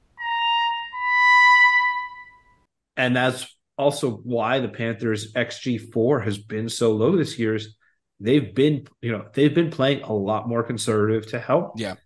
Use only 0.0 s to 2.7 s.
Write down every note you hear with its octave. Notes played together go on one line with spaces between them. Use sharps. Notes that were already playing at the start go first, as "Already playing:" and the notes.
A#5
B5